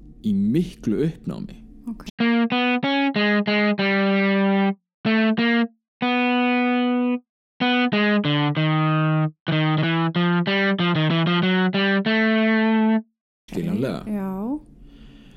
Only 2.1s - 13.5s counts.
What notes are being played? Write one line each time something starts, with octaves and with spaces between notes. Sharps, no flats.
A#3
B3
C#4
G#3
G#3
G3
A3
A#3
B3
B3
G#3
D3
D#3
E3
D#3
D#3
E3
F3
G3
F3
D#3
E3
F3
F#3
G3
A3